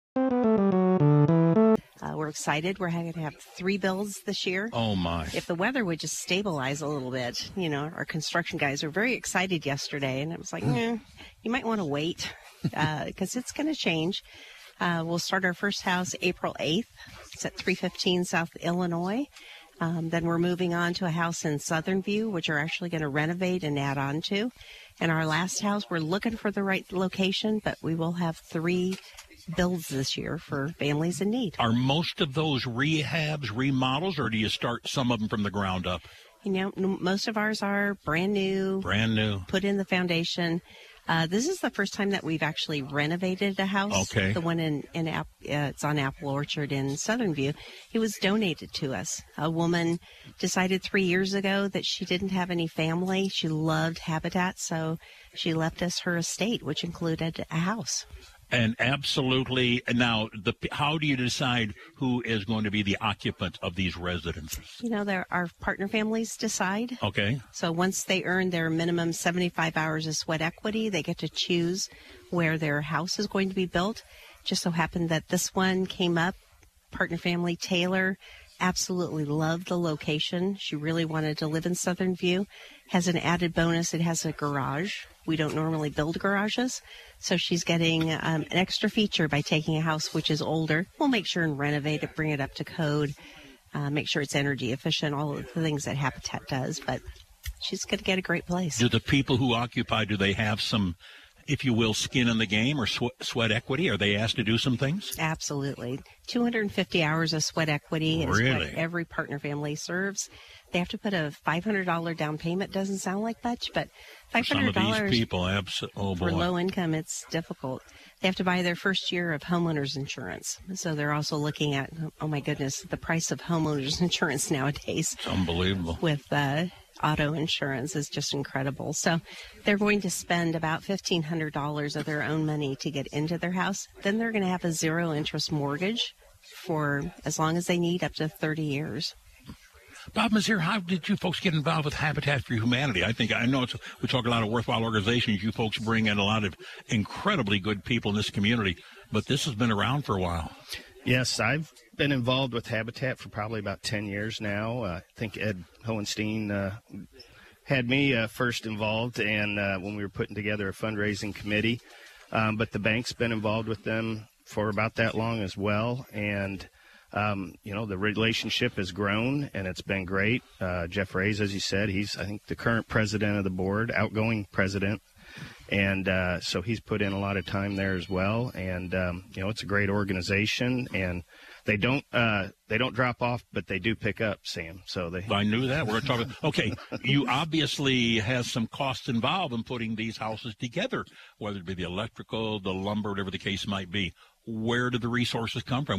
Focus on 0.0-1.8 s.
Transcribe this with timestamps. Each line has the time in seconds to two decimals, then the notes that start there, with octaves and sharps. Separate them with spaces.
0.16 C4
0.31 B3
0.44 A3
0.58 G3
0.72 F#3
1.00 D3
1.28 E3
1.56 A3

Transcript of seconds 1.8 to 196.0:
Uh, we're excited. We're going to have three builds this year. Oh, my. If the weather would just stabilize a little bit, you know, our construction guys were very excited yesterday, and it was like, eh, you might want to wait because uh, it's going to change. Uh, we'll start our first house April 8th. It's at 315 South Illinois. Um, then we're moving on to a house in Southern View, which we're actually going to renovate and add on to. And our last house, we're looking for the right location, but we will have three builds this year for families in need. Are most of those rehabs, remodels, or do you start some of them from the ground up? You know, most of ours are brand new. Brand new. Put in the foundation. Uh, this is the first time that we've actually renovated a house. Okay. The one in, in uh, it's on Apple Orchard in Southern View. It was donated to us. A woman decided three years ago that she didn't have any family. She loved Habitat, so she left us her estate, which included a house. And absolutely. Now, the how do you decide who is going to be the occupant of these residences? You know, there our partner families decide. Okay. So once they earn their minimum 75 hours of sweat equity, they get to choose where their house is going to be built. Just so happened that this one came up. Partner family Taylor absolutely loved the location. She really wanted to live in Southern View. Has an added bonus. It has a garage. We don't normally build garages. So she's getting um, an extra feature by taking a house which is older. We'll make sure and renovate it, bring it up to code, uh, make sure it's energy efficient, all of the things that Habitat does. But she's going to get a great place. Do the people who occupy, do they have some if you will, skin in the game or sw- sweat equity? Are they asked to do some things? Absolutely. 250 hours of sweat equity is really? what every partner family serves. They have to put a $500 down payment. Doesn't sound like much, but $500 Some of these people, abso- oh for low income, it's difficult. They have to buy their first year of homeowners insurance. So they're also looking at, oh my goodness, the price of homeowners insurance nowadays. It's unbelievable. With uh, auto insurance is just incredible. So they're going to spend about $1,500 of their own money to get into their house. Then they're going to have a zero interest mortgage for as long as they need, up to 30 years. Bob Mizeur, how did you folks get involved with Habitat for Humanity? I think I know it's, we talk a lot of worthwhile organizations. You folks bring in a lot of incredibly good people in this community, but this has been around for a while. Yes, I've been involved with Habitat for probably about 10 years now. Uh, I think Ed Hohenstein uh, had me uh, first involved and uh, when we were putting together a fundraising committee. Um, but the bank's been involved with them for about that long as well. And um, you know, the relationship has grown and it's been great. Uh, Jeff Reyes, as you said, he's, I think, the current president of the board, outgoing president. And uh, so he's put in a lot of time there as well. And, um, you know, it's a great organization and they don't, uh, they don't drop off, but they do pick up, Sam. So they. I knew that. We're talking. Okay, you obviously has some costs involved in putting these houses together, whether it be the electrical, the lumber, whatever the case might be where do the resources come from?